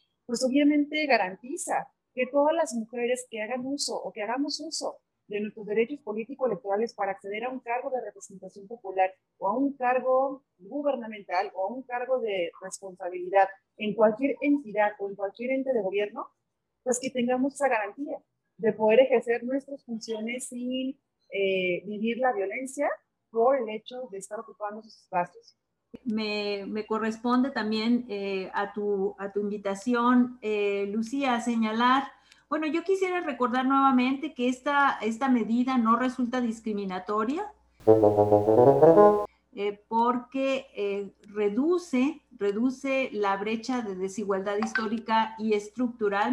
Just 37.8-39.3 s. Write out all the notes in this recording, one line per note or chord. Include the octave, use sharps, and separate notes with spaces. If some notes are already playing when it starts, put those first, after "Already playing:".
A2
G#2
G#2
G#2
A2
B2
C#3
D#3
E3
G#3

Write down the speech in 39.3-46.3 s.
eh, porque eh, reduce, reduce la brecha de desigualdad histórica y estructural.